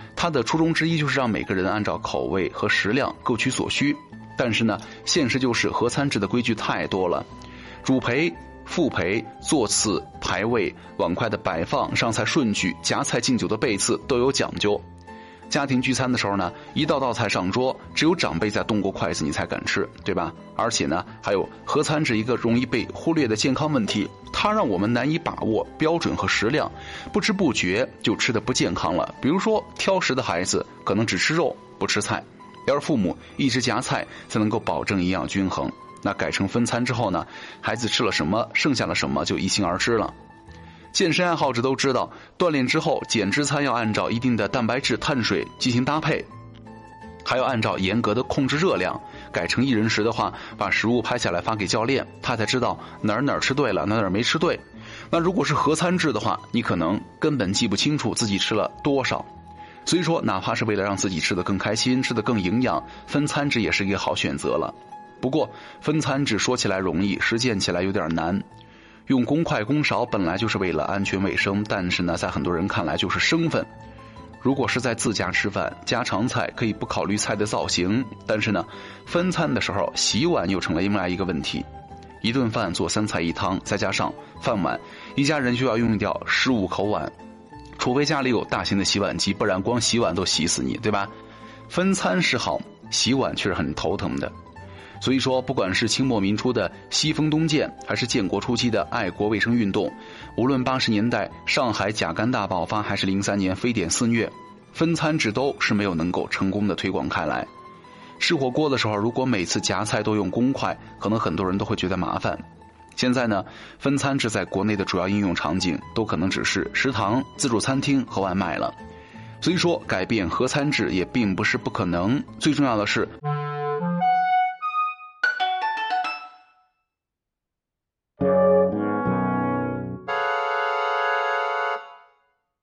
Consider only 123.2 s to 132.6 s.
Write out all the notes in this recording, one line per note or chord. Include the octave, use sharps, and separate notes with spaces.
D3
F3
F#5
D#6
F#6
F#4
A5
A4
F#5
E6
F#2 C#3 G#4 C#5 D5
G#2 D#3 B3 C#4
B1 F#2
G#4 A4 B4 C#5 F5 F#5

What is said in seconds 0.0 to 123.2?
他的初衷之一就是让每个人按照口味和食量各取所需。但是呢，现实就是合餐制的规矩太多了，主陪、副陪、座次、排位、碗筷的摆放、上菜顺序、夹菜敬酒的背次都有讲究。家庭聚餐的时候呢，一道道菜上桌，只有长辈在动过筷子，你才敢吃，对吧？而且呢，还有合餐是一个容易被忽略的健康问题，它让我们难以把握标准和食量，不知不觉就吃的不健康了。比如说，挑食的孩子可能只吃肉不吃菜，要是父母一直夹菜才能够保证营养均衡，那改成分餐之后呢，孩子吃了什么，剩下了什么就一清二知了。健身爱好者都知道，锻炼之后减脂餐要按照一定的蛋白质、碳水进行搭配，还要按照严格的控制热量。改成一人食的话，把食物拍下来发给教练，他才知道哪儿哪儿吃对了，哪儿哪儿没吃对。那如果是合餐制的话，你可能根本记不清楚自己吃了多少。所以说，哪怕是为了让自己吃得更开心、吃得更营养，分餐制也是一个好选择了。不过，分餐制说起来容易，实践起来有点难。用公筷公勺本来就是为了安全卫生，但是呢，在很多人看来就是生分。如果是在自家吃饭，家常菜可以不考虑菜的造型，但是呢，分餐的时候洗碗又成了另外一个问题。一顿饭做三菜一汤，再加上饭碗，一家人就要用掉十五口碗，除非家里有大型的洗碗机，不然光洗碗都洗死你，对吧？分餐是好，洗碗却是很头疼的。所以说，不管是清末民初的西风东渐，还是建国初期的爱国卫生运动，无论八十年代上海甲肝大爆发，还是零三年非典肆虐，分餐制都是没有能够成功的推广开来。吃火锅的时候，如果每次夹菜都用公筷，可能很多人都会觉得麻烦。现在呢，分餐制在国内的主要应用场景都可能只是食堂、自助餐厅和外卖了。所以说，改变合餐制也并不是不可能。最重要的是。